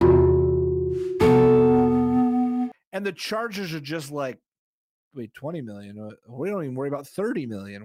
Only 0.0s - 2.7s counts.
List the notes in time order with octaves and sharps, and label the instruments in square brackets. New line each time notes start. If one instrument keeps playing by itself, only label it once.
[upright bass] E2 C3 [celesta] F4 F#4
[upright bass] F2 C3 [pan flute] B3 [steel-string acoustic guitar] A4